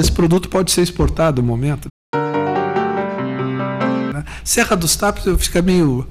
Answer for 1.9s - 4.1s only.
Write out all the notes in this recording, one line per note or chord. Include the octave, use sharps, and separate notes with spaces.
D3 A#4
G2 A#4
F#4
F#3 G4
A3 G4
G3
C3
C3
G3
A3 C4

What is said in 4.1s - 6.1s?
Né? Serra dos Tapes, eu fica meio.